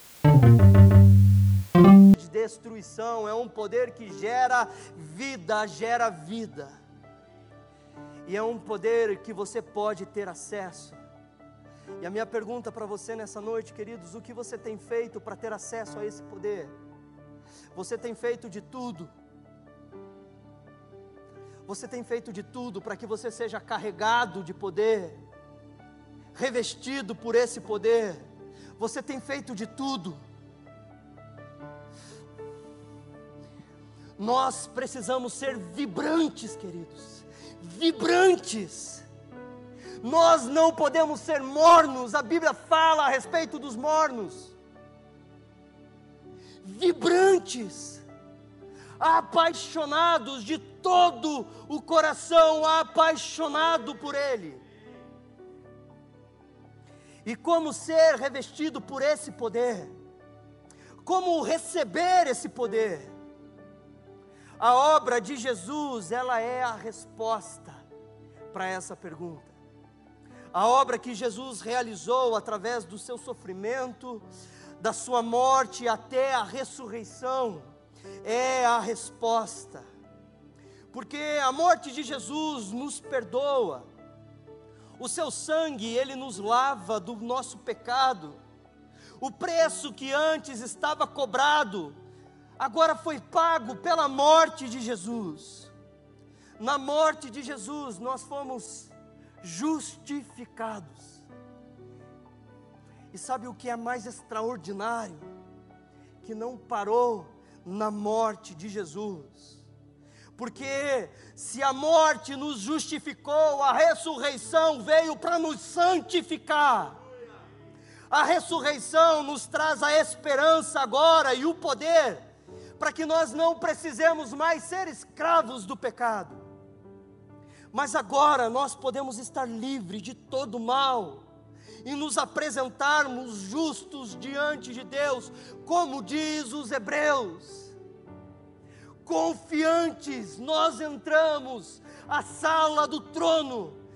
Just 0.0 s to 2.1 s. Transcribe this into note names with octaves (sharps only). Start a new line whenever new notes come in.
D3
C3
A#2
G2
G2
G2
F3
G3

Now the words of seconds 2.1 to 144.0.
de destruição, é um poder que gera vida, gera vida. E é um poder que você pode ter acesso. E a minha pergunta para você nessa noite, queridos, o que você tem feito para ter acesso a esse poder? Você tem feito de tudo você tem feito de tudo para que você seja carregado de poder, revestido por esse poder. Você tem feito de tudo. Nós precisamos ser vibrantes, queridos, vibrantes. Nós não podemos ser mornos, a Bíblia fala a respeito dos mornos. Vibrantes, apaixonados de todo o coração apaixonado por Ele. E como ser revestido por esse poder? Como receber esse poder? A obra de Jesus, ela é a resposta para essa pergunta. A obra que Jesus realizou através do seu sofrimento, da sua morte até a ressurreição, é a resposta porque a morte de Jesus nos perdoa, o seu sangue, ele nos lava do nosso pecado, o preço que antes estava cobrado, agora foi pago pela morte de Jesus. na morte de Jesus, nós fomos justificados. E sabe o que é mais extraordinário? Que não parou na morte de Jesus. Porque se a morte nos justificou, a ressurreição veio para nos santificar. A ressurreição nos traz a esperança agora e o poder para que nós não precisemos mais ser escravos do pecado. Mas agora nós podemos estar livres de todo mal e nos apresentarmos justos diante de Deus, como diz os Hebreus. Confiantes, nós entramos à sala do trono